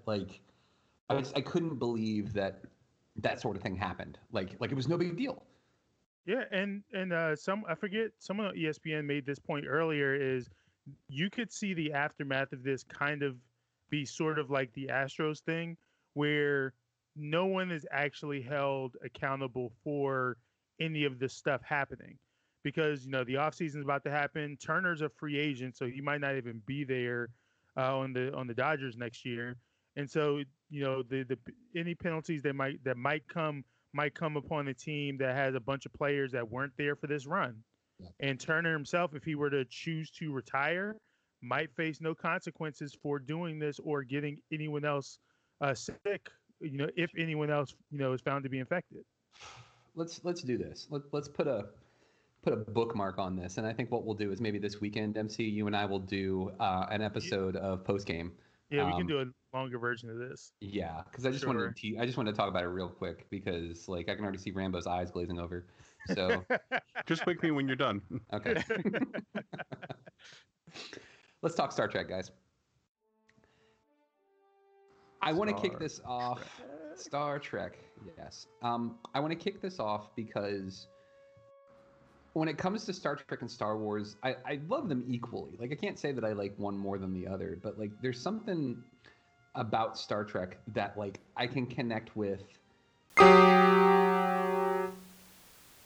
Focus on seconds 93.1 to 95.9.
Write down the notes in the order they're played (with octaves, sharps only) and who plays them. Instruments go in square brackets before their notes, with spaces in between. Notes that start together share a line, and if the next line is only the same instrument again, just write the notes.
[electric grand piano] F#3 G4 D#6 C7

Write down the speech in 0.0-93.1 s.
Like I just I couldn't believe that that sort of thing happened. Like like it was no big deal. Yeah, and and uh, some I forget someone on ESPN made this point earlier is you could see the aftermath of this kind of be sort of like the Astros thing where no one is actually held accountable for any of this stuff happening. Because you know the offseason is about to happen. Turner's a free agent so he might not even be there uh, on the on the dodgers next year. And so you know the the any penalties that might that might come might come upon a team that has a bunch of players that weren't there for this run. And turner himself if he were to choose to retire might face no consequences for doing this or getting anyone else uh, sick you know if anyone else you know is found to be infected let's let's do this. Let, let's put a put a bookmark on this, and I think what we'll do is maybe this weekend, MC, you and I will do uh, an episode of post game. yeah we can do a longer version of this Yeah, because I just Sure. wanted to te- I just wanted to talk about it real quick because like I can already see Rambo's eyes glazing over. So Just wake me when you're done. okay, let's talk Star Trek, guys. I want to kick this off. Star Trek, yes. Um, I want to kick this off because when it comes to Star Trek and Star Wars, I, I love them equally. Like I can't say that I like one more than the other, but like there's something about Star Trek that like I can connect with